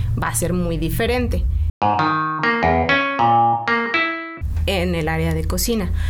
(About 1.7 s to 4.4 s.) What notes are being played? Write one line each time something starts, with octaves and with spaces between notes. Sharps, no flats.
G#2
D#3
A#3
E2
C#4
A#2
A#3
E4